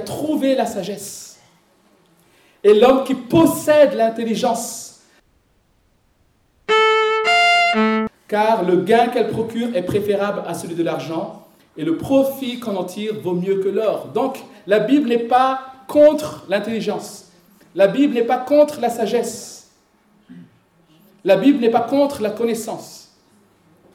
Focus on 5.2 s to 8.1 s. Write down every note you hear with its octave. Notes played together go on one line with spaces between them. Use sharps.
A4
F5
A3